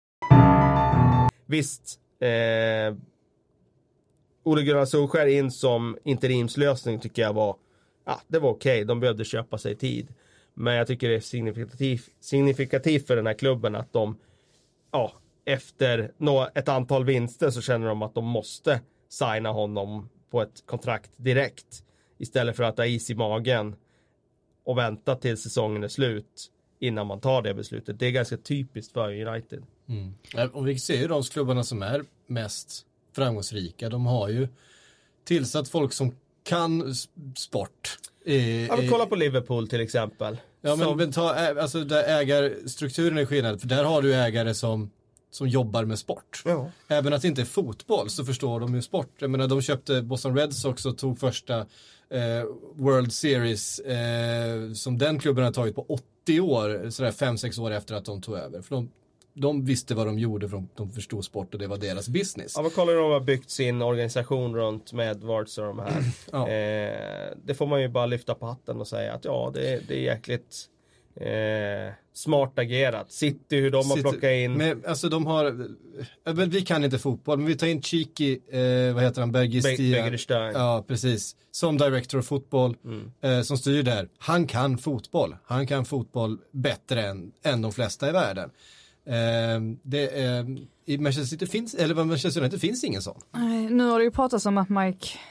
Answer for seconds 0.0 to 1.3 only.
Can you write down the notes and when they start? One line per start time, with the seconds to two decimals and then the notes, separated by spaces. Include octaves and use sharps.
0.22 B5
0.31 C#2 C#3 F#3 A5
0.61 B5
0.76 A5
0.92 F#1 E2 B2 A5
1.12 A5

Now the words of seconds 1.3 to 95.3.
Visst, eh, Ole Gunnar Solskär in som interimslösning tycker jag var, ja det var okej, okay. de behövde köpa sig tid. Men jag tycker det är signifikativt, signifikativ för den här klubben att de, ja, efter ett antal vinster så känner de att de måste signa honom på ett kontrakt direkt. Istället för att ha is i magen och vänta till säsongen är slut innan man tar det beslutet. Det är ganska typiskt för United. Mm. Och vi ser ju de klubbarna som är mest framgångsrika. De har ju tillsatt folk som kan sport. I, ja, men kolla på Liverpool till exempel. Ja, men, men ta, alltså där ägarstrukturen är skillnad. För där har du ägare som, som jobbar med sport. Ja. Även att det inte är fotboll så förstår de ju sport. Jag menar, de köpte Boston Red Sox och tog första eh, World Series eh, som den klubben har tagit på 80 år, sådär 5-6 år efter att de tog över. För de, de visste vad de gjorde för de, de förstod sport och det var deras business. Ja men kolla hur de har byggt sin organisation runt med Edwards och de här. ja. eh, det får man ju bara lyfta på hatten och säga att ja det, det är jäkligt eh, smart agerat. City, hur de City, har plockat in. Men, alltså de har, äh, vi kan inte fotboll, men vi tar in Chiki, eh, vad heter han, Bergistia. Ja, precis. Som director of fotboll, mm. eh, som styr där. Han kan fotboll. Han kan fotboll bättre än, än de flesta i världen. Eh, det, eh, I Manchester City finns, eller Manchester United finns ingen sån. Nu har det ju pratats om att Mike